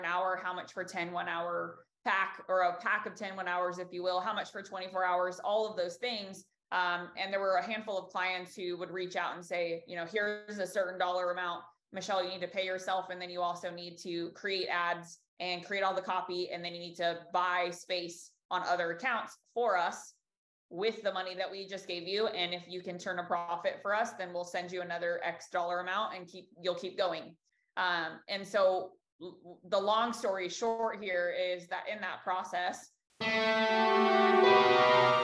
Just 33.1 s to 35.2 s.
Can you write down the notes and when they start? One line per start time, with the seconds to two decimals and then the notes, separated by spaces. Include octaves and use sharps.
33.21 A3 E7
33.63 F#4 G4
34.44 B4 D#5 A#5 D6 F6